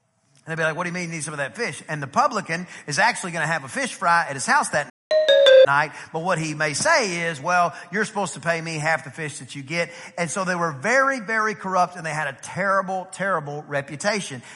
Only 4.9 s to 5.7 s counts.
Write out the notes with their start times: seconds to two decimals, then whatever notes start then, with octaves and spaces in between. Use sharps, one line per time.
5.11 D#5
5.29 C#5
5.46 C5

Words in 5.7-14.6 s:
night. But what he may say is, well, you're supposed to pay me half the fish that you get. And so they were very, very corrupt and they had a terrible, terrible reputation.